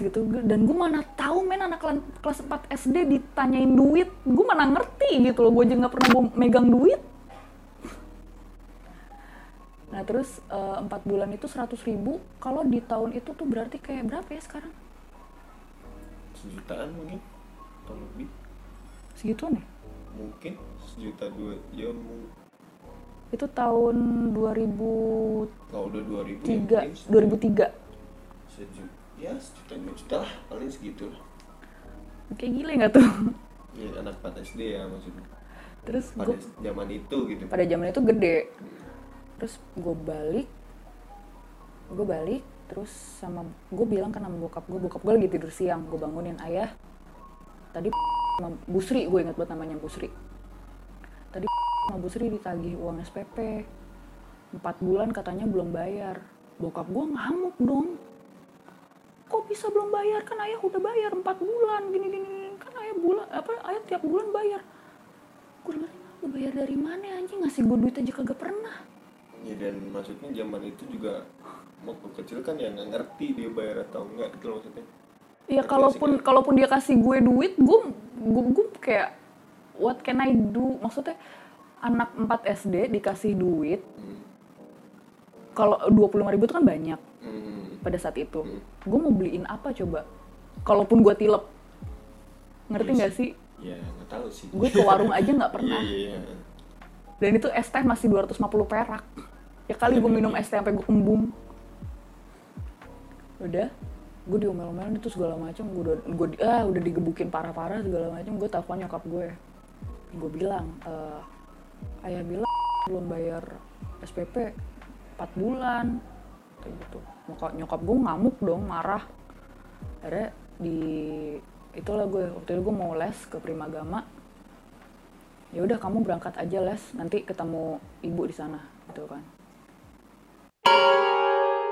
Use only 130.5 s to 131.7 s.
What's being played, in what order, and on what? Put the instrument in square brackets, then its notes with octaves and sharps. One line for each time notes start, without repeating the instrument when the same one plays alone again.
[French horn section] G4 G#4 [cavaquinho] A#4 [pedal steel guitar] C#5 A#5 B5